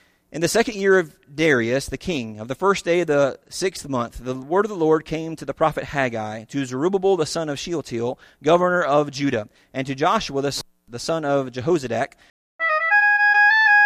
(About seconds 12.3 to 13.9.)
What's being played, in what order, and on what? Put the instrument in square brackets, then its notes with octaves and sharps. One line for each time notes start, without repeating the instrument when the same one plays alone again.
[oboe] E5
D#5
E5
G#5
G#5
G#5
G#5
A5
G#5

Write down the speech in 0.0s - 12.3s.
In the second year of Darius, the king, of the first day of the sixth month, the word of the Lord came to the prophet Haggai, to Zerubbabel the son of Shealtiel, governor of Judah, and to Joshua the, son of Jehozadak,